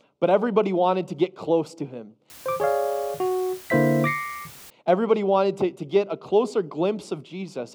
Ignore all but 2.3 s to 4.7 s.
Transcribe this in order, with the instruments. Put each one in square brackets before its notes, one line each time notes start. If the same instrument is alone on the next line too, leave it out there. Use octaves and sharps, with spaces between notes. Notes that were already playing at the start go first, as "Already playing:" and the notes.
[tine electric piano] C5 D6
G#4 C#5 D5 F5
F#4
D3 A#3 E4 C5 E5 B6
D6 A#6 C7 C#7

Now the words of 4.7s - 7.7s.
Everybody wanted to, to get a closer glimpse of Jesus.